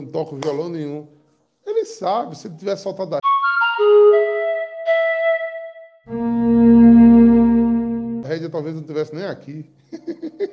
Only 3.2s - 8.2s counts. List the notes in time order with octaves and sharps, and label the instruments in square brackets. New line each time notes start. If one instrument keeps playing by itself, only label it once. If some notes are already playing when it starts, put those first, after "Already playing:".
[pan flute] C#6
F6
A#5
G#4
E5
E5
[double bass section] C2 A#3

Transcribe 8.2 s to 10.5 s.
rédea, talvez eu não estivesse nem aqui.